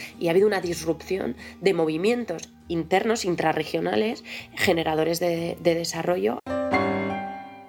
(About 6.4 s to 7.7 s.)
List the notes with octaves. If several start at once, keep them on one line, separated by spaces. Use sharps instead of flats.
C4 D5
G#1 G3 C#4 F#5 C#6 C7
G5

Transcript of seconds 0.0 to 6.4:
y ha habido una disrupción de movimientos internos, intrarregionales, generadores de, desarrollo